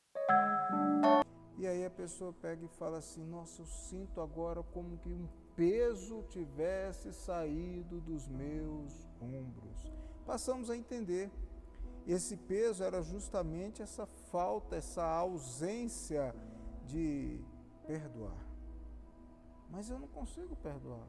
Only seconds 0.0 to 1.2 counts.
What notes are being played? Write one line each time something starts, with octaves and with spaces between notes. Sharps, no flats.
C#5 D#5
D3 G#3 F#5 E6 G#6
G3 A3 D4
C#5 E5 F#5 A5 C#6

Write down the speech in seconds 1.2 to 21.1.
e aí a pessoa pega e fala assim: Nossa, eu sinto agora como que um peso tivesse saído dos meus ombros. Passamos a entender. Esse peso era justamente essa falta, essa ausência de perdoar. Mas eu não consigo perdoar.